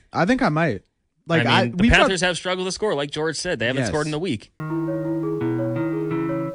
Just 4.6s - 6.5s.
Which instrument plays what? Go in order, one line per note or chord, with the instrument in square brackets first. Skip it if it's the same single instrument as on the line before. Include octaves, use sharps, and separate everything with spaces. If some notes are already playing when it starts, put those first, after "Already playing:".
Already playing: [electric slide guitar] D#3
[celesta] E4
C#5
E4
G#4
[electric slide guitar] B2 [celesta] E4
[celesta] C#5
[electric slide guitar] D#3 [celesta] E4
[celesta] G#4
[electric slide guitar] C#3 E3 [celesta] E4
[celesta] C#5